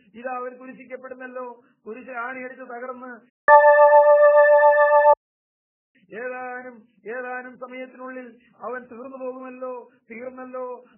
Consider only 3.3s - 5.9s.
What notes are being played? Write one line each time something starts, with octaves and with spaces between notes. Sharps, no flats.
D5 A5